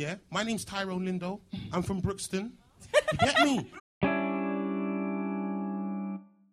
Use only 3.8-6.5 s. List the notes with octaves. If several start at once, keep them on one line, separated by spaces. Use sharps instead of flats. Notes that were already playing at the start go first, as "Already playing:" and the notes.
G3 C#4 D4 E4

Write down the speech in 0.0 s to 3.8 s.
Yeah, my name's Tyrone Lindo. I'm from Brixton. You get me?